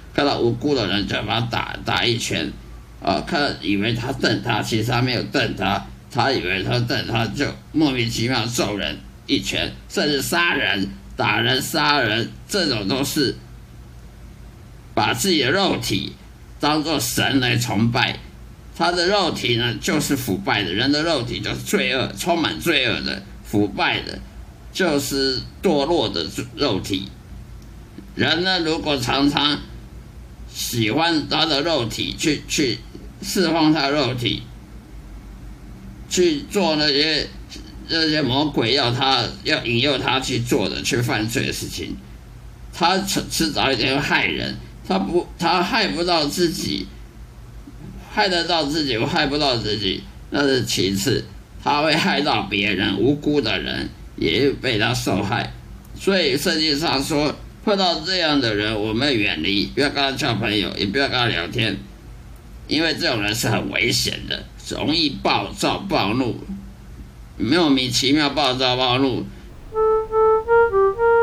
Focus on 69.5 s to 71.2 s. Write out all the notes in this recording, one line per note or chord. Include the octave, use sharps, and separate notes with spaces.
A4
A4
A#4
G4
A#4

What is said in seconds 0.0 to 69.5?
看到无辜的人就把他打打一拳。啊，看以为他瞪他，其实他没有瞪他，他以为他瞪他，就莫名其妙揍人一拳，甚至杀人、打人、杀人，这种都是把自己的肉体当做神来崇拜。他的肉体呢，就是腐败的，人的肉体就是罪恶，充满罪恶的、腐败的，就是堕落的肉体。人呢，如果常常喜欢他的肉体，去去。释放他肉体去做那些这些魔鬼要他要引诱他去做的去犯罪的事情，他迟迟早一点会害人，他不他害不到自己，害得到自己，害不到自己那是其次，他会害到别人，无辜的人也被他受害，所以圣经上说，碰到这样的人，我们远离，不要跟他交朋友，也不要跟他聊天，因为这种人是很危险的，容易暴躁暴怒。莫名其妙暴躁暴怒，